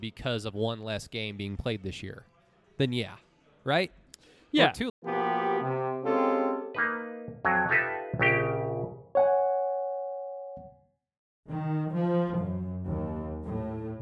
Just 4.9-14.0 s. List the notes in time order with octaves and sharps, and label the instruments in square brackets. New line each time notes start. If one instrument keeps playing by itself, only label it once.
[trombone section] B2 F3 A#3 B3 G4
C3
G#3 C4 C#4 F4 G4 A4
[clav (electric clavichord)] A#3 D#4 B4
F2 F#3
D#4 F4 G4 A4 B4 E5
A#1 C#3 G4 G5
[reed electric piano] C#5 F#5 G#5
[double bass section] D#3
F3
F#2
D#2
A2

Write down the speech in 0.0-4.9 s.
because of one less game being played this year, then yeah, right? yeah, or two